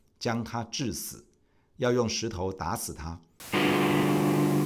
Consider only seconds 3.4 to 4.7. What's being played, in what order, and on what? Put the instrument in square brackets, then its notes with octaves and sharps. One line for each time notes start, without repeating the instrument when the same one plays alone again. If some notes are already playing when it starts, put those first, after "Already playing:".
[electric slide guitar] D3 G3 F4 F#4 G#4 B4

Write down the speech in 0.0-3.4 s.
将他致死。要用石头打死他，